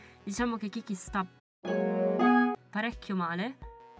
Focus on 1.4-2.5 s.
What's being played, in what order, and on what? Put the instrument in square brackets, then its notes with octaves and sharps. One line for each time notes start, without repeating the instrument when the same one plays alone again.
[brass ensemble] F#3 G#3 A#3 [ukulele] C#5 G#5
[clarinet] B3 [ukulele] G#4 F#5 [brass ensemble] G#5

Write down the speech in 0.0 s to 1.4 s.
diciamo che Kiki sta